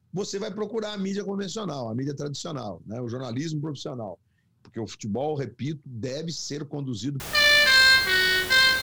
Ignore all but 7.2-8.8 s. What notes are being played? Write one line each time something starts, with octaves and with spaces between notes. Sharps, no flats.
D5
C5
F#4
C5